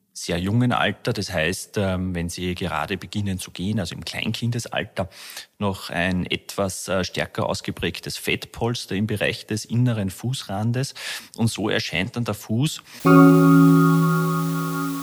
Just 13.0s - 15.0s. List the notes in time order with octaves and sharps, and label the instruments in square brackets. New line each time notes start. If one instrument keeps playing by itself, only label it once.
[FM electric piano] E3 C#4 F#4 C#6 D#6 F6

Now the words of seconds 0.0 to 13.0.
sehr jungen Alter, das heißt, ähm, wenn sie gerade beginnen zu gehen, also im Kleinkindesalter, noch ein etwas äh, stärker ausgeprägtes Fettpolster im Bereich des inneren Fußrandes. Und so erscheint dann der Fuß,